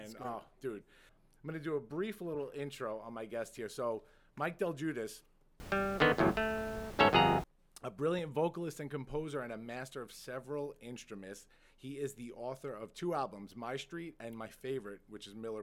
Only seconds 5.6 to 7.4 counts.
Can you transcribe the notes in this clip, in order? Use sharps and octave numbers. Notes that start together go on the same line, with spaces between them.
G3
D3 D#3 B3
G1 E2 A2 F#3
A3
G1 G#2 C#4 A4 C#5 E5
G1 F2 G#4 F#5 A#5